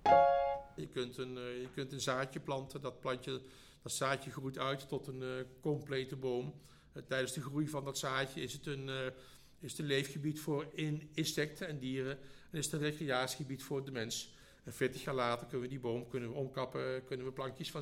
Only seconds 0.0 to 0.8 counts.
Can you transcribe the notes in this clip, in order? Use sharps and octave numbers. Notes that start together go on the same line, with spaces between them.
C#5 F5 G#5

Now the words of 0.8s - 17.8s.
je, kunt een, eh, je kunt een zaadje planten, dat, plantje, dat zaadje groeit uit tot een eh, complete boom. Eh, tijdens de groei van dat zaadje is het een, is het een leefgebied voor in, insecten en dieren en is het een recreatiegebied voor de mens. En 40 jaar later kunnen we die boom kunnen we omkappen, kunnen we plankjes van